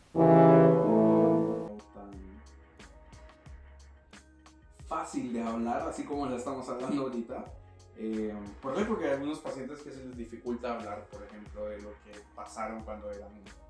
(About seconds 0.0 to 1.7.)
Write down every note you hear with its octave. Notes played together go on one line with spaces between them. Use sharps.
D#2 C#3 E3
A2 E3 A3 D#4
A#3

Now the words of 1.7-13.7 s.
o tan fácil de hablar, así como la estamos hablando ahorita. Eh, ¿Por qué? Porque hay algunos pacientes que se les dificulta hablar, por ejemplo, de lo que pasaron cuando eran